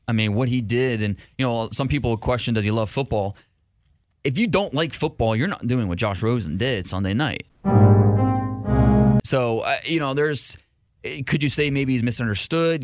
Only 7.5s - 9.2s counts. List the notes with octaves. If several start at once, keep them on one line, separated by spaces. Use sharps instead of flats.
A#1 G#2 G3
C4
C2 A#2 G#3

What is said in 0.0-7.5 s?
I mean, what he did, and you know, some people question does he love football. If you don't like football, you're not doing what Josh Rosen did Sunday night.